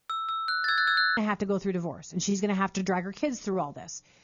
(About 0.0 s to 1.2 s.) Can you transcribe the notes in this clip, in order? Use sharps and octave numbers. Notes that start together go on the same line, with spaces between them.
E6
E6
F#6
A6
E6 G#6
F#6 A6
E6 G#6
F#6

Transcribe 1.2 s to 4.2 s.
to have to go through divorce and she's going to have to drag her kids through all this.